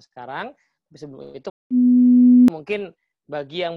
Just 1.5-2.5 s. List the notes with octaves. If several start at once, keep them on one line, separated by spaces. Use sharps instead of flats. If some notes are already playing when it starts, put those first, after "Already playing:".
B3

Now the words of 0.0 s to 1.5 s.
sekarang. Itu